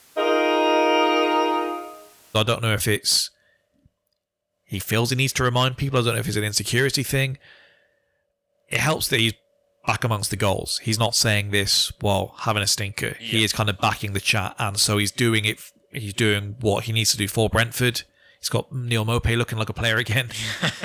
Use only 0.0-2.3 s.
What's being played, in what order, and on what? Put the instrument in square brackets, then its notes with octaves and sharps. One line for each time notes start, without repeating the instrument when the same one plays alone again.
[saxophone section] D#4 F4 G#4 A#4 D#5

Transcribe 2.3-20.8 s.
I don't know if it's he feels he needs to remind people. I don't know if it's an insecurity thing. It helps that he's back amongst the goals. He's not saying this while having a stinker. He is kind of backing the chat, and so he's doing it. He's doing what he needs to do for Brentford. He's got Neal Maupay looking like a player again,